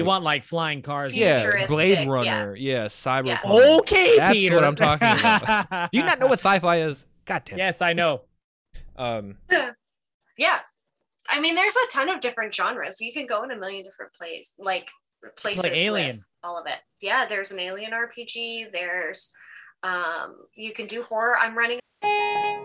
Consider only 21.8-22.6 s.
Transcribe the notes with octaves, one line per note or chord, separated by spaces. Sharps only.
G#4 G#5
A#5
G#5